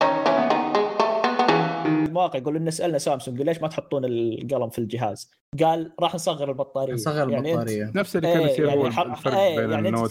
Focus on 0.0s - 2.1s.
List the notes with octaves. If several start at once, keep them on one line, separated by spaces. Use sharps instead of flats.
D#3 C#4 D#4
E3 C#4 E4
B3
D#3 D#4
G#3
A3
B3
B3
C#3 E3 C#4
D#3